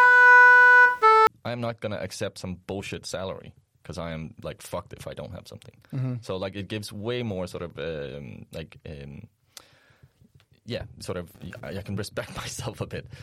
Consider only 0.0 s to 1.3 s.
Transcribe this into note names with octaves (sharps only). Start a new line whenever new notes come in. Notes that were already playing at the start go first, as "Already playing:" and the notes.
Already playing: B4
A4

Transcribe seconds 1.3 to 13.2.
I'm not gonna accept some bullshit salary because I am like fucked if I don't have something. So like it gives way more sort of um, like. Um, yeah, sort of. I I can respect myself a bit.